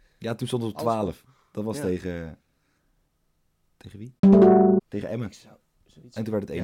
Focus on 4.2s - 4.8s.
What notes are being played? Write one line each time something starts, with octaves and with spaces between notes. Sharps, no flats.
G3
A3
F#4